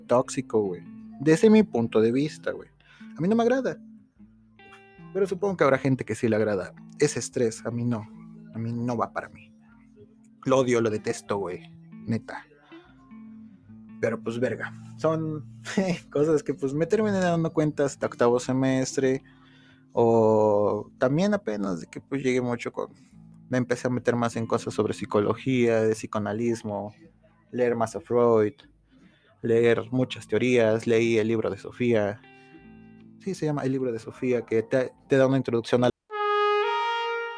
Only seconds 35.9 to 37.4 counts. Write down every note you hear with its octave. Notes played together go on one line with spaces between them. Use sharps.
G#4
A#4